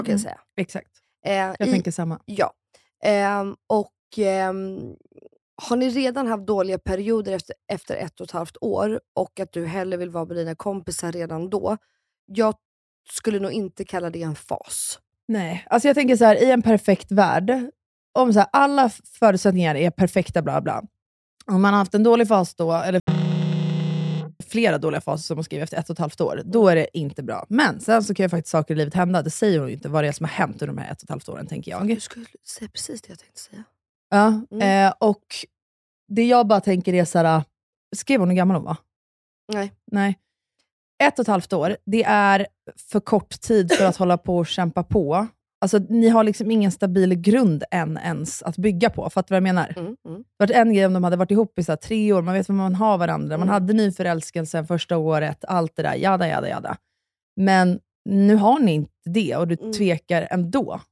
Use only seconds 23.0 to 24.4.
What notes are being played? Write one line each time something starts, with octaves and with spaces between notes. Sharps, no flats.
D#3 F#3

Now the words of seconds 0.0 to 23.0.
jag Mm. säga. Exakt. Eh, Jag i, tänker samma. Ja. Ehm, och ehm, har ni redan haft dåliga perioder efter, efter ett och ett halvt år och att du hellre vill vara med dina kompisar redan då, jag skulle nog inte kalla det en fas. Nej, alltså jag tänker så här, i en perfekt värld, om så här, alla förutsättningar är perfekta, bla bla. Om man har haft en dålig fas då, eller